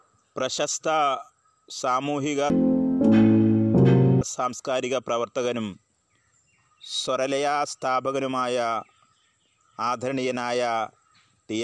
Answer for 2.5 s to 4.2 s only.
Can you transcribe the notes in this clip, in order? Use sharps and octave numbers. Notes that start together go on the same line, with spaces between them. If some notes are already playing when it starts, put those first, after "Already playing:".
Already playing: F3 A3 C4 D#4
A2 A3 C#4
C3 F#3 A#3 F4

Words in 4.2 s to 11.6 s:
സാംസ്കാരിക പ്രവർത്തകനും സ്വരലയ സ്ഥാപകനുമായ ആദരണീയനായ ടി